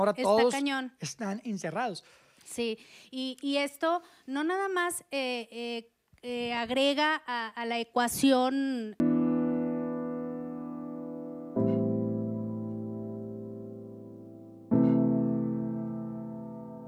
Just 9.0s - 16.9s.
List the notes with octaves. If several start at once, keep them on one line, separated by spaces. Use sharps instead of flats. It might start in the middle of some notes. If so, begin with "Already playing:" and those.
Already playing: E3 B3 D4
A2 E3 G3 C4 E4
C3 E3 A3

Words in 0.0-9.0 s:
Ahora todos están encerrados. Sí, y, y, esto no nada más... Eh, eh, eh, agrega a, la ecuación